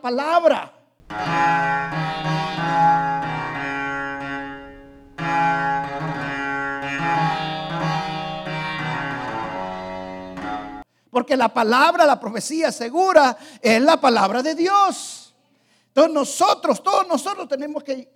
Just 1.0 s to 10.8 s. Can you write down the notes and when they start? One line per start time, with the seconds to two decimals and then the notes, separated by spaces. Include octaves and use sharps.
1.10 G#2
1.18 F#3
1.26 C#3 E3
1.92 D#3 F#3
2.24 D#3 F#3
2.57 C#3 E3
3.22 B2 D#3
3.55 C#3
4.20 C#3
5.18 C#3 E3
5.84 C#3
6.00 D#3
6.07 C#3
6.14 B2
6.21 C#3
6.82 C#3
6.98 C#3 E3
7.14 D#3 F#3
7.70 E3
7.80 D#3 F#3
8.45 D#3 F#3
8.78 B2 D#3
8.95 C#3
9.11 B2
9.28 A2
9.43 F#2
10.37 F#2
10.42 G#2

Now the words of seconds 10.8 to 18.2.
Porque la palabra, la profecía segura es la palabra de Dios. Entonces nosotros, todos nosotros tenemos que